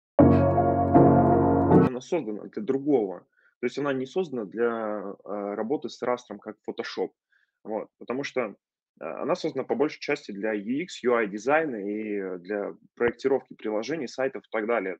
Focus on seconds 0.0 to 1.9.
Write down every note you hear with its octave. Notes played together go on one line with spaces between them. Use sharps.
F#1 F#2 C#3 F3 A#3 C#5
F5
F#1 F#2 C#3 F3 A#3 F5
A#4
C3 D#3 F#3 A4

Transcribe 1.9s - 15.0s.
она создана для другого. То есть она не создана для э, работы с растром, как Photoshop. Вот. Потому что э, она создана по большей части для UX, UI дизайна и для проектировки приложений, сайтов и так далее.